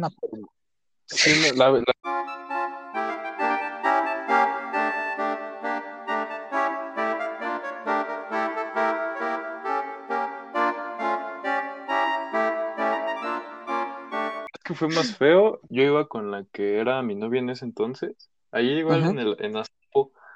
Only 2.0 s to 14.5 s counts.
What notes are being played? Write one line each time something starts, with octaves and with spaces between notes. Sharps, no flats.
C#4 F4 D6
E6
C#4 F4 A5
A3 E4 G4 G5
F5
G5
A#3 D4 G4 A5
G5
A5
C#4 E4 G4 A#5
A5
A#3 C#4 G4 F5
A3 D4 G4 A5
A3 D4 G4
A#3 D4 G4
A3 D4 G4 A#5
A5
C#4 E4 G4 C#5
A3 E4 G4 D5
F5
A#3 D4 F4 D5
C#5
A3 D4 G4 A#4
A#4
A3 E4 G4 A4
A4
A3 E4 G4 A#4
C#5
A#3 E4 G4 A#4
C#4 G4 A4
A#3 C#4 G4 A#4
A#3 D4 F4 D5
A3 C#4 F4 F5
C#4 G4 D5
C#4 E4 G4 A#5
A3 E4 G4
A3 C#4 E4 G4 D5
A#5
A#5
D6
A#3 D4 F4 E6
A#3 C#4 F4 D6
A3 D4 G4 C#6